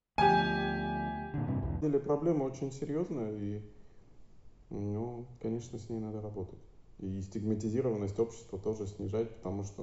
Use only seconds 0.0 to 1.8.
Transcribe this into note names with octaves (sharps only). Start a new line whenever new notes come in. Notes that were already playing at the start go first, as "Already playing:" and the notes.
D2 F3 G4 G#5
A#2 D3
G2 C3
C2 F2